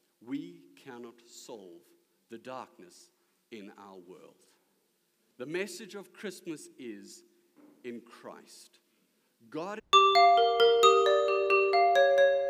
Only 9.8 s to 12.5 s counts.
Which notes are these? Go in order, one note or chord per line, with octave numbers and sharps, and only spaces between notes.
G4 D6
F5
A#4
A#4
G4 D#6
D5
G4
G4
F5
C#5
C#5